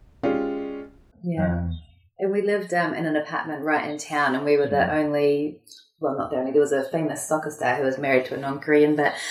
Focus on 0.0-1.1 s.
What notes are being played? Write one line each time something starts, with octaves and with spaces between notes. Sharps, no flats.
G#3 C#4 F4 G4 G#4 D5